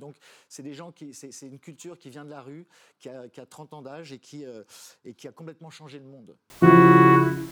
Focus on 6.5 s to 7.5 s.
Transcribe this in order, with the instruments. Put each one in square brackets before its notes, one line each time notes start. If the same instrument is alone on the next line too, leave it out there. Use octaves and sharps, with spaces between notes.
[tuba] C#3 [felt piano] F3 [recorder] E4 [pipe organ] F#4